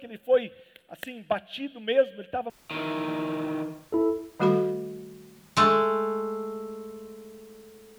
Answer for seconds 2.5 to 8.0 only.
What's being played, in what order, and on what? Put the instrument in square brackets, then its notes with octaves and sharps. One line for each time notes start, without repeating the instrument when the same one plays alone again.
[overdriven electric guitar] D#3 E3
[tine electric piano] E4 A4
[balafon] D#3 G3 A3 F#4 A4 B5
[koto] G#3 A3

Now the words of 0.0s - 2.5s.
que ele foi assim, batido mesmo, ele estava